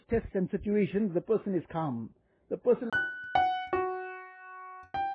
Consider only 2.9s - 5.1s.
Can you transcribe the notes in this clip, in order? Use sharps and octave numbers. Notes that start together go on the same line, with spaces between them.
F#6
F#5
F#4
G5